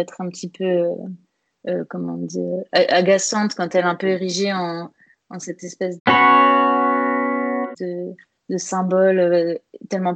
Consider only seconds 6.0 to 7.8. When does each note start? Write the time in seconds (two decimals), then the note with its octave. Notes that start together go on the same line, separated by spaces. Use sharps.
6.07 B3 C#4 F#4 C#5 B5